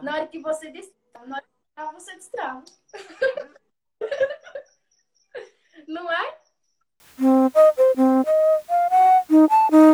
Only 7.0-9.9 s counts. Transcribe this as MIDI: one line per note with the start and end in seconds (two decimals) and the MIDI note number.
7.19 7.47 60
7.55 7.69 75
7.78 7.92 72
7.97 8.21 60
8.26 8.54 75
8.70 8.88 77
8.90 9.18 78
9.30 9.45 63
9.50 9.70 81
9.71 9.91 63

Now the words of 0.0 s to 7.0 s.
na hora que você destrava, na hora destrava, você destrava. Não é?